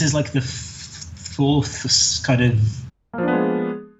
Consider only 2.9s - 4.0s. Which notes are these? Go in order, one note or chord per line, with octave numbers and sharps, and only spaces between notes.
F3 G#3 A#3 B3 D4